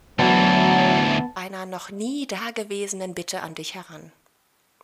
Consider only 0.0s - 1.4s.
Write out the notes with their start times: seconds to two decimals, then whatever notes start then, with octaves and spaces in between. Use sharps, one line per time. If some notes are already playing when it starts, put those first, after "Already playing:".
0.19 D2 E3 F#3 B3 A5